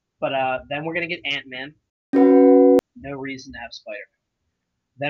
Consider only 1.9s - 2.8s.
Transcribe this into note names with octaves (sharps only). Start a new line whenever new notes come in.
C#4 F#4 B4 F#5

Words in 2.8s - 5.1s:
No reason to have Spider Man.